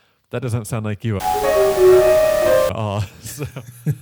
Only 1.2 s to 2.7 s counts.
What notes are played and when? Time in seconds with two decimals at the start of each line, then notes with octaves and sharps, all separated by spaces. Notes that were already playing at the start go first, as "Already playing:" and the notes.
Already playing: F#5 G#5
1.33 G#4
1.44 C#5 D#5
1.55 G4
1.76 F#4 D5
1.85 D#5
1.93 D5
2.02 D#5
2.11 D5
2.20 D#5
2.29 D5
2.38 F4 D#5
2.46 C5 D5